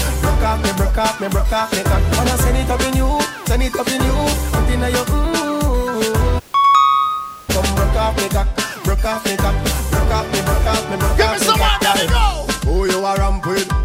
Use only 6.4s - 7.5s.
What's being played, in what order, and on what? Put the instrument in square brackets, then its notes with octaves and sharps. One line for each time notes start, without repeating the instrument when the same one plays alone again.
[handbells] C#6
C#6
D#6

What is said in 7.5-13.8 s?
Come broke off me cock, broke off me cock, broke off me, broke off me, broke Give off me me some wine, let me go. You a ramp with?